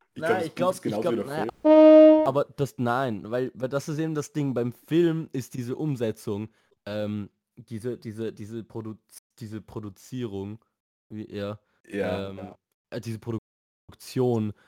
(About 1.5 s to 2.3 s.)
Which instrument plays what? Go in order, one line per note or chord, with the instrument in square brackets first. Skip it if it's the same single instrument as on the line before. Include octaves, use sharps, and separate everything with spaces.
[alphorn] D#4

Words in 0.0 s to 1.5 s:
Ich das ich glaube, genauso glaub, wie der nein, Film.